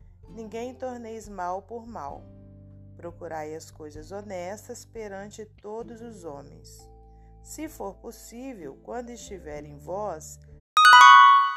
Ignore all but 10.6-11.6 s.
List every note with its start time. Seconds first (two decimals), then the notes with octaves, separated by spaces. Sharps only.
10.77 D#6
10.85 F#6
10.93 B5
11.01 C#6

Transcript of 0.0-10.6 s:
Ninguém torneis mal por mal. Procurai as coisas honestas perante todos os homens. Se for possível, quando estiver em vós,